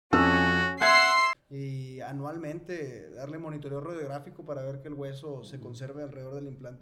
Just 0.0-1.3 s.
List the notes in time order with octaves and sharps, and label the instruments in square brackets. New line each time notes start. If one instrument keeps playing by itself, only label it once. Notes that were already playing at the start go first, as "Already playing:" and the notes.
[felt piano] F2 F3 E6 [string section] C#4 [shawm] F#4
[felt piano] E5 G#6 [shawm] F#5 [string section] C6 E6 C7